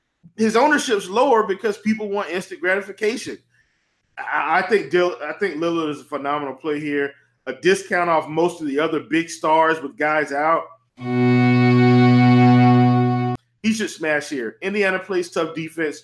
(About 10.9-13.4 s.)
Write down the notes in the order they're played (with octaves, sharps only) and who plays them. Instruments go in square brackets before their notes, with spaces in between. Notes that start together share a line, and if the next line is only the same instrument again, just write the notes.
[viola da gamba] B2 F#4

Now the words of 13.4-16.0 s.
He should smash here. Indiana plays tough defense.